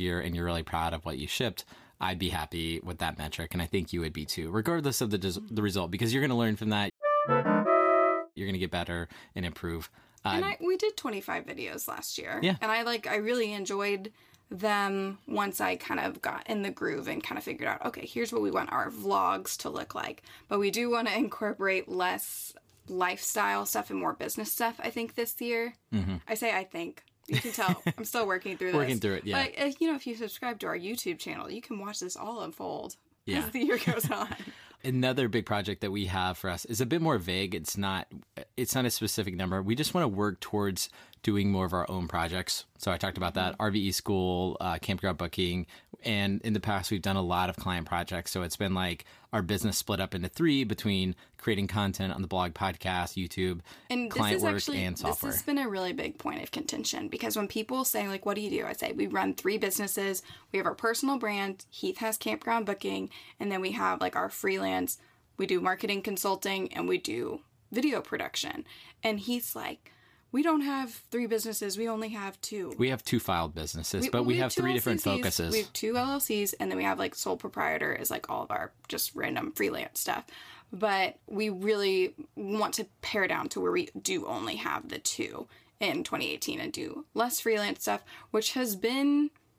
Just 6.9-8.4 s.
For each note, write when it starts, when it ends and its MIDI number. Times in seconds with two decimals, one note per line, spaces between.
7.03 7.21 74
7.27 7.39 36
7.27 7.39 49
7.27 7.39 58
7.27 7.39 64
7.27 7.39 69
7.27 7.39 71
7.44 7.59 51
7.44 7.59 53
7.44 7.59 56
7.44 7.59 57
7.44 7.59 59
7.44 7.59 62
7.65 8.18 64
7.65 8.18 66
7.65 8.18 73
7.65 8.18 75
7.65 8.18 76